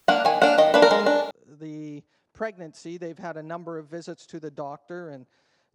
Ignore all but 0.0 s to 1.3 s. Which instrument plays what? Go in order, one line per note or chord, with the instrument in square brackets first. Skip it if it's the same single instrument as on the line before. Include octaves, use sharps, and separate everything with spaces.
[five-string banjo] A#3 D4 F#5
D#3 G#5
A#3 D4 F#5
D#3 D#5
A#3 D4 B4
A#4
G#3
D4